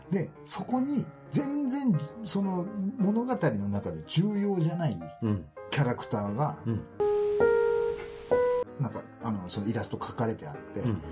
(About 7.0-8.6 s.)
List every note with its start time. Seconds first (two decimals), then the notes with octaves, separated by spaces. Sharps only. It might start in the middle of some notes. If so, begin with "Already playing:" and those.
Already playing: G#4
7.40 A#4
8.31 B4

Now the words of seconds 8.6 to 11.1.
なんか、あの、そのイラスト書かれてあって、うん。